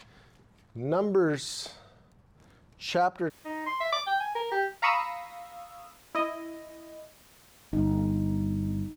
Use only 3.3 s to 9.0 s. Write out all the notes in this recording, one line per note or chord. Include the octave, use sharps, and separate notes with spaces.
D#4
C6
E5
D6
G5
G#5
A#4
G4
F5 A#5 B5 C#6 D#6 E6
E4 D#5
G1 D#4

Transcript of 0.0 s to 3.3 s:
Numbers chapter